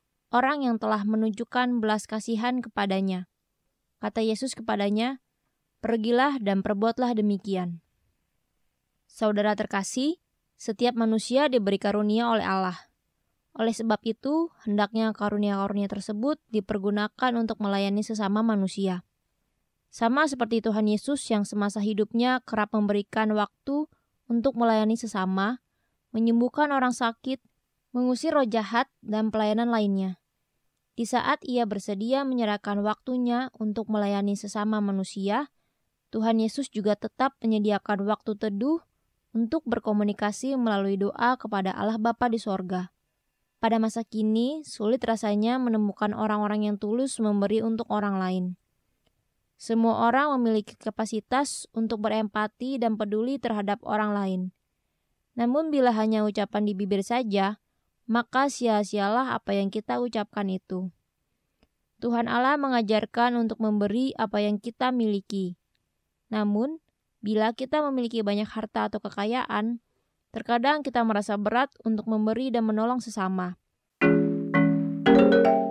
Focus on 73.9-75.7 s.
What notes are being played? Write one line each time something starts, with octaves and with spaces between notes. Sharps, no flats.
E3 G#3 C#4 F4 G#4
E3 G#3 C#4
G3 A#3 C#4 G4 A#4
C#5
G#4 C5
A#4 C#5
E5 G5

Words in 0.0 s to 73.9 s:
orang yang telah menunjukkan belas kasihan kepadanya. Kata Yesus kepadanya, Pergilah dan perbuatlah demikian. Saudara terkasih, setiap manusia diberi karunia oleh Allah. Oleh sebab itu, hendaknya karunia-karunia tersebut dipergunakan untuk melayani sesama manusia. Sama seperti Tuhan Yesus yang semasa hidupnya kerap memberikan waktu untuk melayani sesama, menyembuhkan orang sakit, mengusir roh jahat, dan pelayanan lainnya. Di saat ia bersedia menyerahkan waktunya untuk melayani sesama manusia, Tuhan Yesus juga tetap menyediakan waktu teduh untuk berkomunikasi melalui doa kepada Allah Bapa di sorga. Pada masa kini, sulit rasanya menemukan orang-orang yang tulus memberi untuk orang lain. Semua orang memiliki kapasitas untuk berempati dan peduli terhadap orang lain. Namun bila hanya ucapan di bibir saja, maka sia-sialah apa yang kita ucapkan itu. Tuhan Allah mengajarkan untuk memberi apa yang kita miliki. Namun, bila kita memiliki banyak harta atau kekayaan, terkadang kita merasa berat untuk memberi dan menolong sesama.